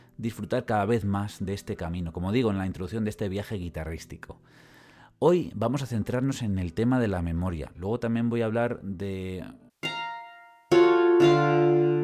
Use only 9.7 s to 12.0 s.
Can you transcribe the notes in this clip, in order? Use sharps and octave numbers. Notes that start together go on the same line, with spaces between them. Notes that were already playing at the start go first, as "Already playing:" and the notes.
F5 A#5
F4 F#4 A4 C#5
D3 F4 F5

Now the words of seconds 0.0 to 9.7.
disfrutar cada vez más de este camino, como digo en la introducción de este viaje guitarrístico. Hoy vamos a centrarnos en el tema de la memoria. Luego también voy a hablar de